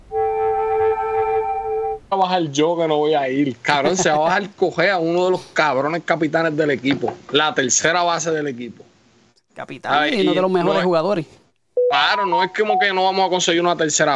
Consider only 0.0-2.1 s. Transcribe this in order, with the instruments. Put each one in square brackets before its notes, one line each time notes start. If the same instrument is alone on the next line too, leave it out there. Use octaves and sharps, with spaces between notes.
[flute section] A4 G5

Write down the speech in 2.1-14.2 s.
a bajar yo que no voy a ir. Cabrón, se va a bajar Cogea, uno de los cabrones capitanes del equipo, la tercera base del equipo. Capitán y uno de los mejores no es- jugadores. Claro, no es como que no vamos a conseguir una tercera